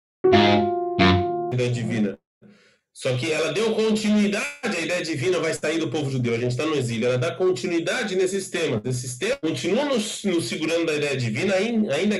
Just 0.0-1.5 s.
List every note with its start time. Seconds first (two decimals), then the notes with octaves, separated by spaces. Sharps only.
0.24 F#4
0.33 G#2 F4
0.99 F#2 F4